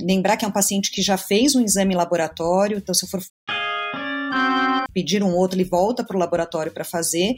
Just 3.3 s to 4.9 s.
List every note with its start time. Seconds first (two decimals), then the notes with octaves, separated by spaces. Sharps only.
3.49 G#4 D#5 F5
3.94 C#4 D5
4.32 C4 C#4 F#4 G6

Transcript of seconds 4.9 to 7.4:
pedir um outro, ele volta para o laboratório para fazer.